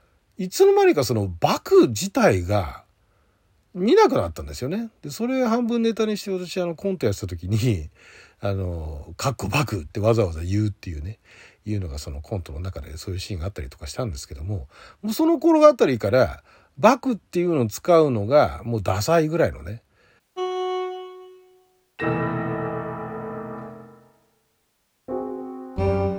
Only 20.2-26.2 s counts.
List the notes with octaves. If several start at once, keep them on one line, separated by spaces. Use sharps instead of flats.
F#4
F1 B1 E3 A#3 A#6 E7
C4 F#4 G#4
F#2 G3